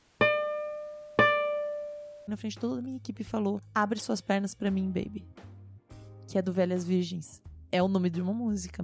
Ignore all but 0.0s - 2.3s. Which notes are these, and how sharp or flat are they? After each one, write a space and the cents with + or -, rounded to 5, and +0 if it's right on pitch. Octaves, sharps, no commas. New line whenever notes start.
D5 +35
D5 +10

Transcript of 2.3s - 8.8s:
na frente de toda a minha equipe e falou: Abre suas pernas pra mim, baby. Que é do Velhas Virgens. É o nome de uma música,